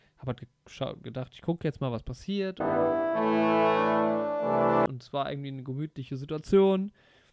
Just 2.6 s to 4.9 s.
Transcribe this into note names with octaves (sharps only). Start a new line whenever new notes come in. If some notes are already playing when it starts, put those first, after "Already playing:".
Already playing: A1 G2 D#3 G3 B3 E4
A2 E3 A3
D4
C2 C3 E3 A3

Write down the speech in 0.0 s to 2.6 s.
habe halt gedacht, ich gucke jetzt mal, was passiert.